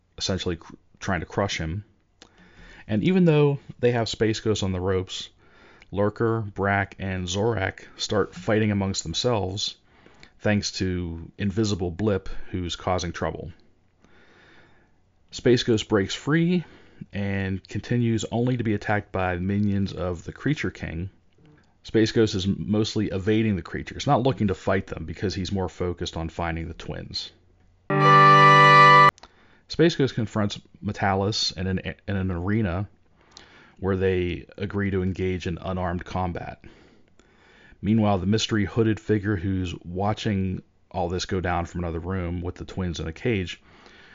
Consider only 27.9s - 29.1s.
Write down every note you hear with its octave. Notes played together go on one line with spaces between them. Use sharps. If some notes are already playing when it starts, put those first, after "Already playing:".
Already playing: D3 G3
B4 D5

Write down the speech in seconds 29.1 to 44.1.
Space Ghost confronts Metallus in an, in an arena where they agree to engage in unarmed combat. Meanwhile, the mystery hooded figure who's watching all this go down from another room with the twins in a cage